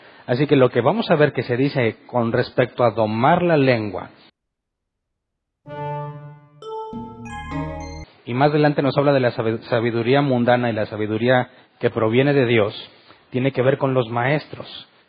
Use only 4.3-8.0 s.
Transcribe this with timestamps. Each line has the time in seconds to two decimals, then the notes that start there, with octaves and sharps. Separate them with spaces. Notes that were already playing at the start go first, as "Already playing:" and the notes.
5.67 D3 D4
6.62 A4
6.93 A#2 A#3
7.25 D#1 G#5 C6
7.51 D#3 C#4 D#4
7.80 C7